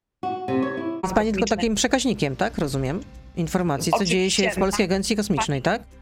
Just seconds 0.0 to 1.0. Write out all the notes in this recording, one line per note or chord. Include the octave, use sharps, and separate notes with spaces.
F#4
C3
C#5
E4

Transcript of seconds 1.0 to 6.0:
Jest pani tylko takim przekaźnikiem, tak? Rozumiem? Informacji, co dzieje się w Polskiej Agencji Kosmicznej, tak?